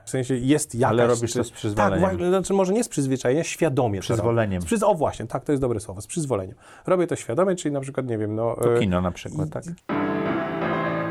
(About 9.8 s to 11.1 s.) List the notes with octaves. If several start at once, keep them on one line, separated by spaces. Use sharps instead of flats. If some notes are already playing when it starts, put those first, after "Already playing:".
A1 G2 D3 E4
D2 C3 E3
A1 A2 E3 C5
C5
D5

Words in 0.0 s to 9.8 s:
W sensie jest jakaś... Ale robisz to z przyzwoleniem. Tak, znaczy może nie z przyzwyczajenia, świadomie. Przyzwoleniem. przyz... O właśnie, tak, to jest dobre słowo, z przyzwoleniem. Robię to świadomie, czyli na przykład, nie wiem, no... To e, kino na przykład, tak?